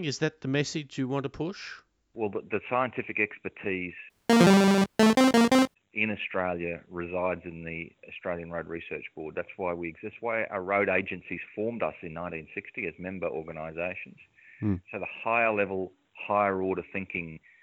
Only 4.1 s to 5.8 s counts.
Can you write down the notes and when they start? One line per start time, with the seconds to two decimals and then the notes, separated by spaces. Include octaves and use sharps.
4.29 A#3
4.41 F3
4.47 G3
4.99 A3
5.17 C4
5.34 A#3
5.52 C4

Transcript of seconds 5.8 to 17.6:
in Australia resides in the Australian Road Research Board. That's why we exist, why our road agencies formed us in 1960 as member organisations. Hmm. So the higher level higher order thinking